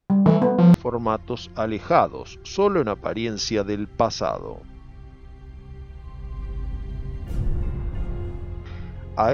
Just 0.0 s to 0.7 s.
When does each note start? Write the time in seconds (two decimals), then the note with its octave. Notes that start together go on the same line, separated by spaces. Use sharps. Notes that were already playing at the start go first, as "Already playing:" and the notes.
0.10 G3
0.26 E3 A3
0.42 B3
0.58 F3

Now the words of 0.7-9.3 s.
formatos alejados, solo en apariencia del pasado. A